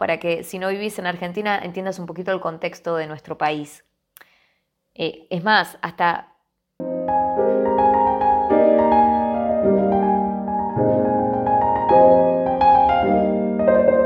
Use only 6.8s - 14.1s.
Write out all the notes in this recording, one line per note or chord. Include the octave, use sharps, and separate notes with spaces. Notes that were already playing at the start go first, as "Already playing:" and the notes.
Already playing: F3 C4 D#4
G#5
G#3 C4 G4 A#4
A#5
G#5
A#5
G5
G#5
A#3 D#4 G4 D5
A#5
G#5
F5
D#5
G3 A#3 D#4 G4 D5
F5
G5
G#5
G5
G#5
A#5
G#5
A#2 G#3 C4 D#4
G#5
G5
G5
G#5
A#5
A#5
F3 C4 G4 C5 D#5 G#5
G5
G#5
G5
F5
G3 A#3 D#4 F5
D#5
C5
D5
C5